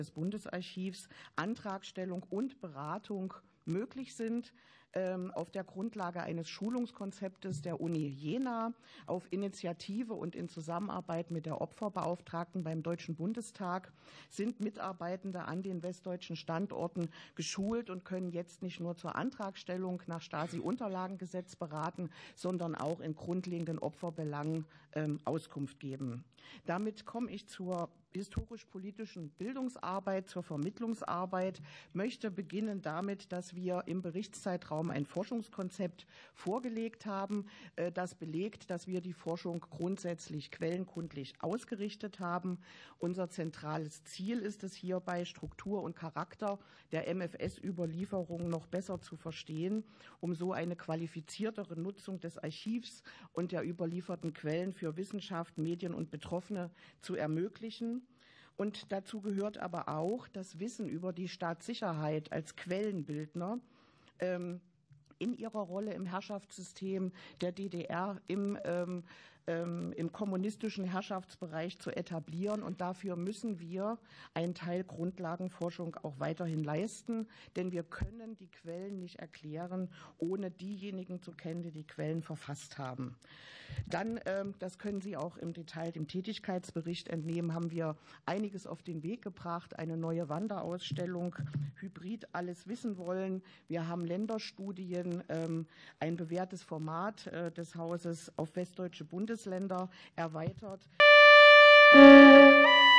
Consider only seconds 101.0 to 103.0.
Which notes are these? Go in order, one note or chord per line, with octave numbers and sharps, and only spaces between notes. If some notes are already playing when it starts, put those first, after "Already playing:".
Already playing: D5
C#4
B5